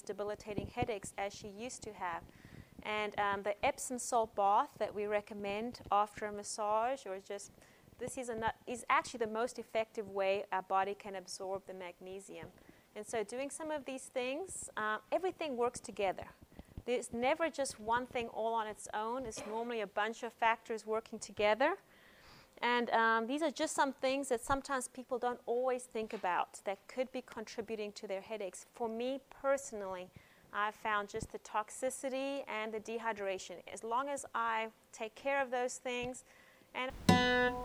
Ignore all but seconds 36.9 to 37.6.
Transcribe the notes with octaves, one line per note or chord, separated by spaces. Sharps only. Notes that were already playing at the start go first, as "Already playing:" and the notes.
B3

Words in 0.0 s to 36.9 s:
debilitating headaches as she used to have. And um, the Epsom salt bath that we recommend after a massage or just this is, a, is actually the most effective way our body can absorb the magnesium. And so, doing some of these things, uh, everything works together. There's never just one thing all on its own. It's normally a bunch of factors working together. And um, these are just some things that sometimes people don't always think about that could be contributing to their headaches. For me personally, I found just the toxicity and the dehydration. As long as I take care of those things, and